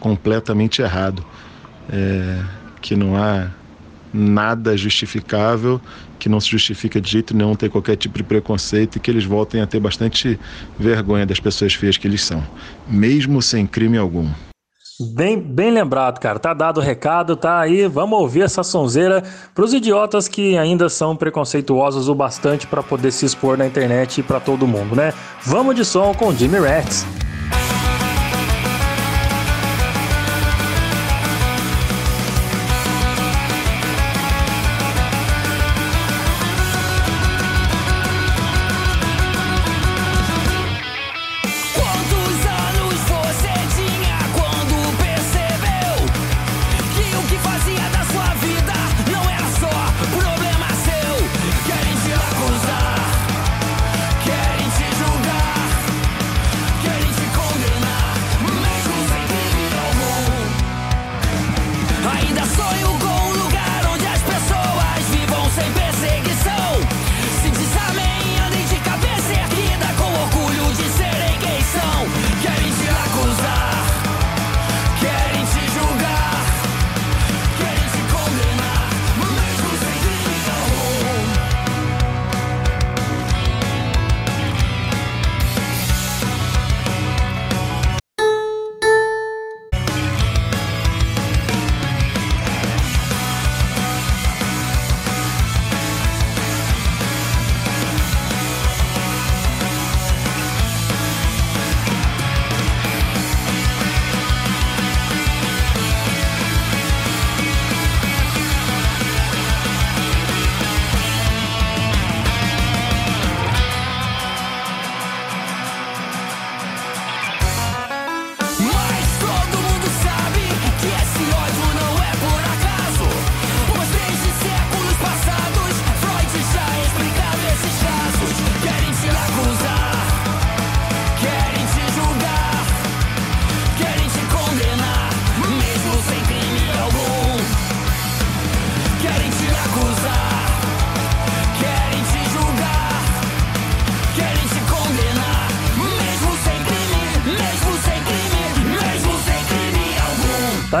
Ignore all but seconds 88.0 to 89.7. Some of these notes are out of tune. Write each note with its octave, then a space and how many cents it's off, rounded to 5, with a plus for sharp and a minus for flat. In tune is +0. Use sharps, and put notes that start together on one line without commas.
A4 -30
A4 +0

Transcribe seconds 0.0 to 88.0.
completamente errado, é, que não há nada justificável, que não se justifica de jeito nenhum ter qualquer tipo de preconceito e que eles voltem a ter bastante vergonha das pessoas feias que eles são, mesmo sem crime algum. Bem, bem lembrado, cara. Tá dado o recado, tá aí. Vamos ouvir essa sonzeira pros idiotas que ainda são preconceituosos o bastante para poder se expor na internet e para todo mundo, né? Vamos de som com Jimmy Rats.